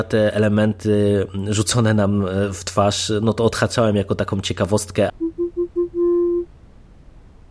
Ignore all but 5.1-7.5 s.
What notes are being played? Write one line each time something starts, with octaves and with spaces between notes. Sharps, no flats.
E4
F4
F4
F4
F4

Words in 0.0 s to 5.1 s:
te elementy rzucone nam w twarz, no to odhaczałem jako taką ciekawostkę,